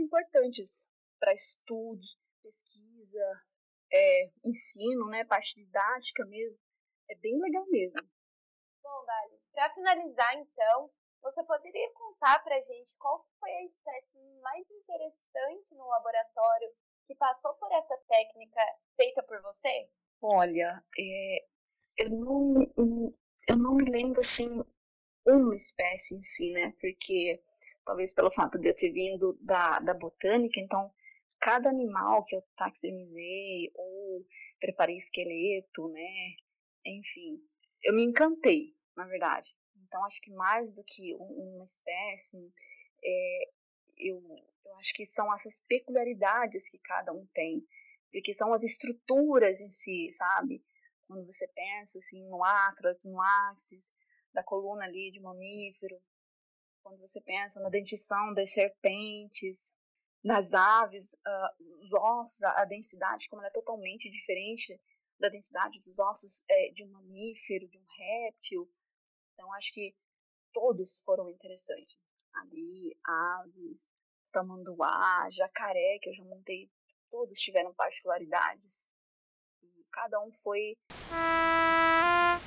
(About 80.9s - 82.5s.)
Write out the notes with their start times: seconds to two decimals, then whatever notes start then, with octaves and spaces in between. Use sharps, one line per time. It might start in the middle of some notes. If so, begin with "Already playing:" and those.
81.12 E4
82.03 F4